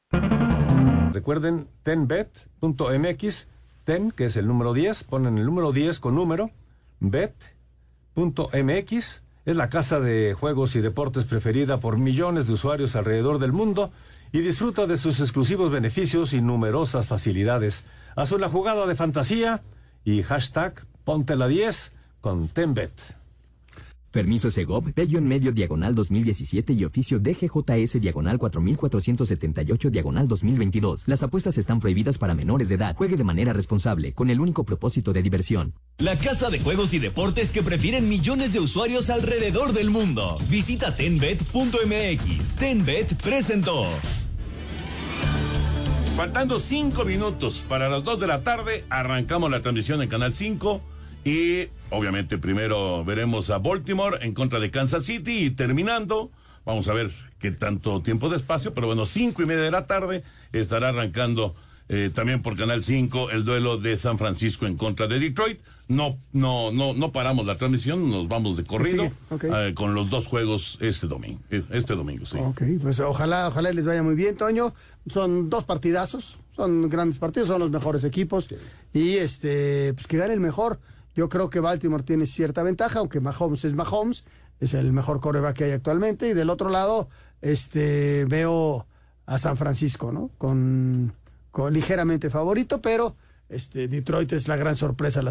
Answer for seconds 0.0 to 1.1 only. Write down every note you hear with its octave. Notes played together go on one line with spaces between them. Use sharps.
D2 F3
G3
D3 A3
A#3
D2 E3
D3
C3 E3
G3
E2 A#3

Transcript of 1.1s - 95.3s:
Recuerden, tenbet.mx. Ten, que es el número 10, ponen el número 10 con número, bet.mx es la casa de juegos y deportes preferida por millones de usuarios alrededor del mundo y disfruta de sus exclusivos beneficios y numerosas facilidades. Haz una jugada de fantasía y hashtag ponte la 10 con Tenbet. Permiso Segov, Bello en medio diagonal 2017 y oficio DGJS diagonal 4478 diagonal 2022. Las apuestas están prohibidas para menores de edad. Juegue de manera responsable, con el único propósito de diversión. La casa de juegos y deportes que prefieren millones de usuarios alrededor del mundo. Visita tenbet.mx. Tenbet presentó. Faltando cinco minutos para las dos de la tarde, arrancamos la transmisión en Canal 5 y obviamente primero veremos a Baltimore en contra de Kansas City y terminando, vamos a ver qué tanto tiempo de espacio, pero bueno, cinco y media de la tarde estará arrancando eh, también por Canal 5 el duelo de San Francisco en contra de Detroit. No, no, no, no paramos la transmisión, nos vamos de corrido eh, con los dos juegos este domingo, eh, este domingo, sí. Ok, pues ojalá, ojalá les vaya muy bien, Toño. Son dos partidazos, son grandes partidos, son los mejores equipos y este, pues que gane el mejor. Yo creo que Baltimore tiene cierta ventaja, aunque Mahomes es Mahomes, es el mejor coreback que hay actualmente. Y del otro lado, este veo a San Francisco, ¿no? Con, con ligeramente favorito, pero este Detroit es la gran sorpresa, la